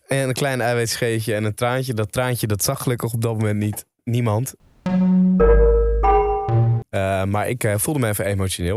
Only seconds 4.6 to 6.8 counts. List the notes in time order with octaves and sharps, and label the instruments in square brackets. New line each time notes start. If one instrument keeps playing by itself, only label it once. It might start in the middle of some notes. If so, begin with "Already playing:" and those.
[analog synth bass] F#3
[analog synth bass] G#1 [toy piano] A#4 D5
[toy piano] G#4 G5 B5
[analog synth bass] A#2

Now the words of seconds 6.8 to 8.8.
Eh, maar ik eh, voelde me even emotioneel.